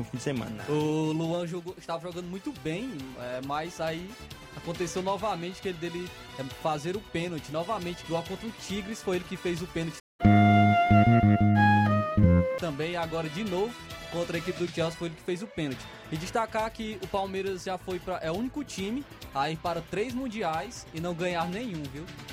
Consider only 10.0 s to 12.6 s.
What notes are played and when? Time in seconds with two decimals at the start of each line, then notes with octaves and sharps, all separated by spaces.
10.24 G#2 F5
10.90 G#2
11.06 A#2
11.23 G#2
11.40 G#2
11.57 G#5
11.90 D#5
12.17 G#2
12.23 F2 C5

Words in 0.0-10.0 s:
fim de semana. O Luan jogou- estava jogando muito bem, é, mas aí aconteceu novamente que ele dele é, fazer o pênalti. Novamente, igual contra o Tigres, foi ele que fez o pênalti